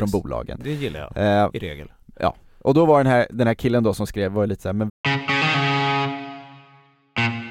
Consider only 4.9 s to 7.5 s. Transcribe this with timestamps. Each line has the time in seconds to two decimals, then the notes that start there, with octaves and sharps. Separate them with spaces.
5.06 C#3
5.29 C#3
5.41 D#3
5.54 C#3
7.18 A#2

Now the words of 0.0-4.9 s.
från bolagen. det gillar jag Eh, i regel. Och då var den här, den här killen då som skrev, var lite såhär, men